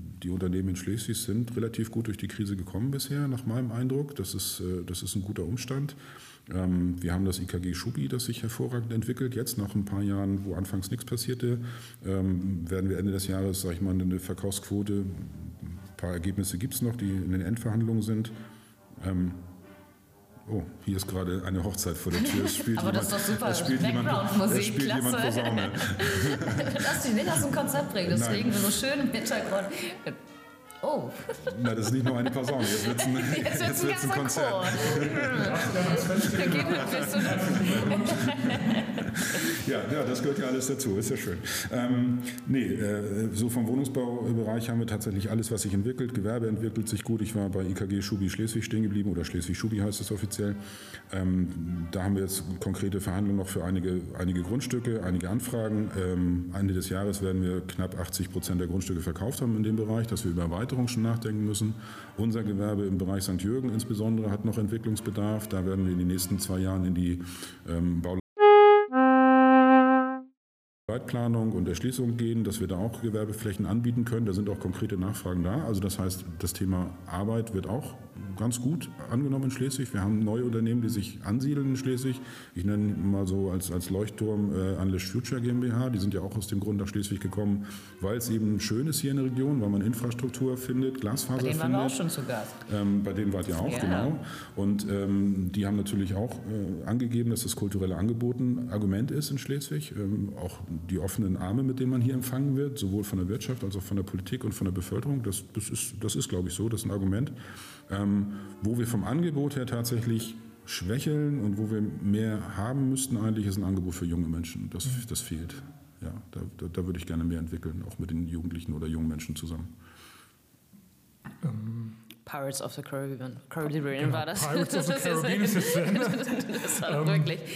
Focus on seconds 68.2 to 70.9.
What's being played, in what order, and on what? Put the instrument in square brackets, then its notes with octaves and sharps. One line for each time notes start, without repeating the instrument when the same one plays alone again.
[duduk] G#4
C4